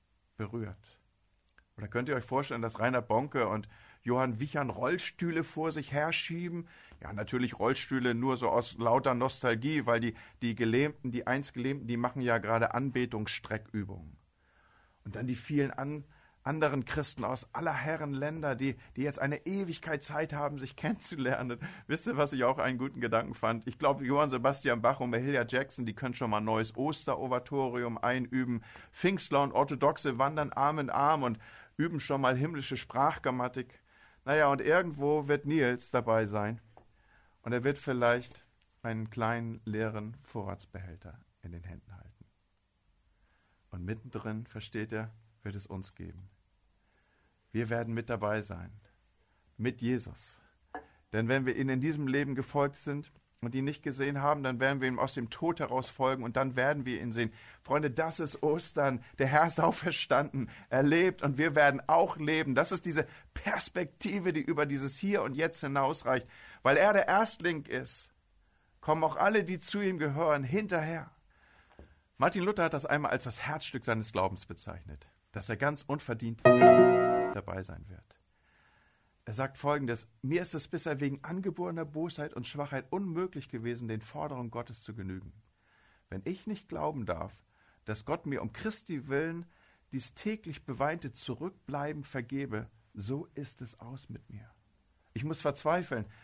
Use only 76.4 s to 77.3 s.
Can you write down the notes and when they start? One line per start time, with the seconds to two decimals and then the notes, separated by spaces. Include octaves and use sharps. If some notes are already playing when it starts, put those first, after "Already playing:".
76.45 B2 D#5
76.61 F#3 F5
76.67 E5
76.78 F#3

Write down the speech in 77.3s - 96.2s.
dabei sein wird. Er sagt folgendes, mir ist es bisher wegen angeborener Bosheit und Schwachheit unmöglich gewesen, den Forderungen Gottes zu genügen. Wenn ich nicht glauben darf, dass Gott mir um Christi willen dies täglich beweinte Zurückbleiben vergebe, so ist es aus mit mir. Ich muss verzweifeln,